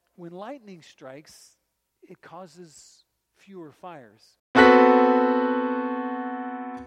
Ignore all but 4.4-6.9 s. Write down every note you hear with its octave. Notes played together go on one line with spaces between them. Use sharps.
B3 C4 F#4 A4 F#6 B6